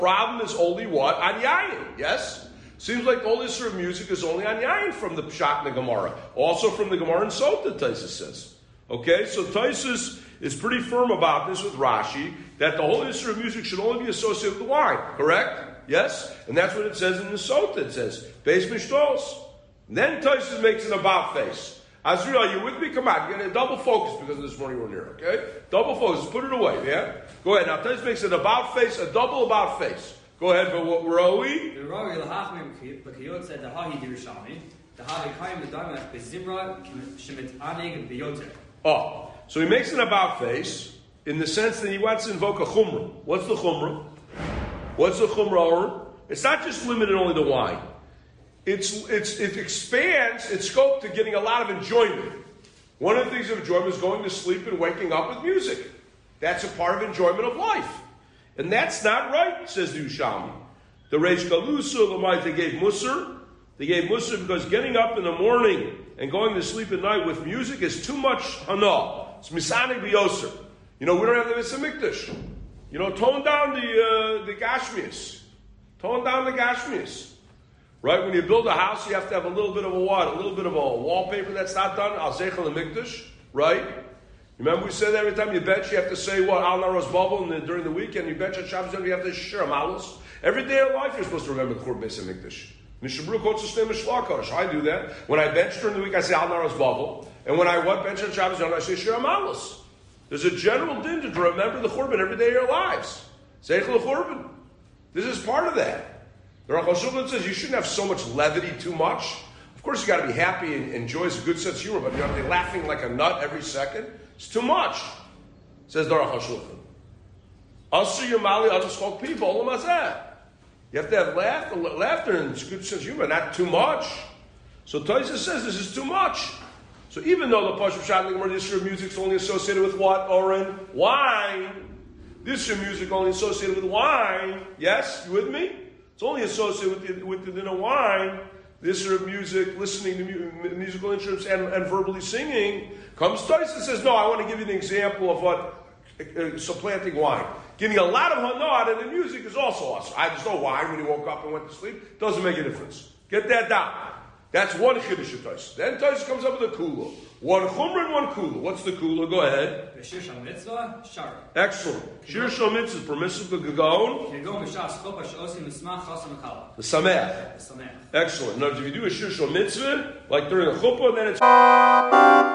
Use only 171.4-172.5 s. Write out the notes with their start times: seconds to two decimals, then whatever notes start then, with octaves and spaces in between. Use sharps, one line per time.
171.41 B3 B4 C5 D#5 G5
172.11 C4 D4 F#4 G4 D5 F5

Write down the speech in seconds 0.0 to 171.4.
problem is only what? On Yayin. Yes? Seems like the whole issue of music is only on Yayin from the Pshat and the Gemara. Also from the Gemara in Sota, Taisus says. Okay, so Taisus is pretty firm about this with Rashi, that the whole issue of music should only be associated with the wine. Correct? Yes? And that's what it says in the Sota. It says, Beis Mishtos. Then Taisus makes an about face. Azriel, are you with me? Come on, you're going to double focus because this morning we're here, okay? Double focus, put it away, yeah? Go ahead. Now, Taisus makes an about face, a double about face. Go ahead, but what, we? The Ravi Lahachmim Bakiyot said the Hahi Dirshami, the Havi Kaim Medamach Bezimra Shemit Anig Biyoter. Oh, ah, so he makes an about face in the sense that he wants to invoke a chumrah. What's the chumrah? What's the chumrah? It's not just limited only to wine. It's, it's, it expands its scope to getting a lot of enjoyment. One of the things of enjoyment is going to sleep and waking up with music. That's a part of enjoyment of life. And that's not right, says the Ushami. The Reish Galusa, they gave Musar. They gave Musar because getting up in the morning and going to sleep at night with music is too much hana. It's misanig biyoser. You know, we don't have the Mitzvah You know, tone down the, uh, the Gashmias. Tone down the Gashmias. Right? When you build a house, you have to have a little bit of a what? A little bit of a wallpaper that's not done. Al Zeichel Mikdash. Right? Remember we said every time you bench, you have to say what? Al Naros Bubble, and during the weekend you bench on Shabbos, you have to share malus. Every day of life you're supposed to remember the Korban Beis Mikdash. Mishabru Mishlah Kodesh. I do that. When I bench during the week, I say Al Naros Bubble. And when I what bench on Shabbos, I say share malus. There's a general din to remember the Korban every day of your lives. Zeichel Korban. This is part of that. The Rav Shulchan says you shouldn't have so much levity too much. Of course, you got to be happy and enjoys a good sense of humor, but you have to be laughing like a nut every second. It's too much, says the Rav Shulchan. Asu Yamali Adaskok people, You have to have laughter, laughter and good sense of humor, not too much. So Taisa says this is too much. So even though the Shatling or this year music is only associated with what, Oren? Wine. This year music only associated with wine. Yes? You with me? It's only associated with the, with the dinner wine. This sort of music, listening to mu- musical instruments, and, and verbally singing. Comes Tyson and says, "No, I want to give you an example of what uh, supplanting wine. Giving a lot of hanad and the music is also awesome. I just know wine when he woke up and went to sleep. Doesn't make a difference. Get that down. That's one chiddush of Tyson. Then Tyson comes up with a kula. One chumra and one kula. What's the kula? Go ahead. B'shir Shal Mitzvah Shar. Excellent. Shir shal mitzvah is permissive to gagon. Kegom b'shas chopa she'osim mismach chasam akala. The. Samech. Excellent. Now, if you do a shir shal mitzvah, like during a chuppah, then it's